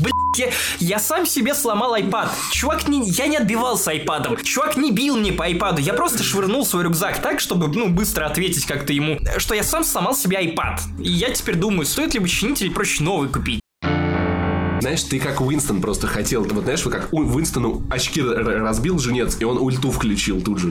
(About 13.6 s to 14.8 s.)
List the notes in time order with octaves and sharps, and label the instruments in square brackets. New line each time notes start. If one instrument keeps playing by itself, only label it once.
[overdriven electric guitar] F2 [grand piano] D3
[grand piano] G1
G1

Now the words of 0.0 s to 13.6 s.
Блять, я, я сам себе сломал айпад. Чувак, не, я не отбивался айпадом. Чувак не бил мне по айпаду. Я просто швырнул свой рюкзак так, чтобы, ну, быстро ответить как-то ему, что я сам сломал себе айпад. И я теперь думаю, стоит ли починить или проще новый купить.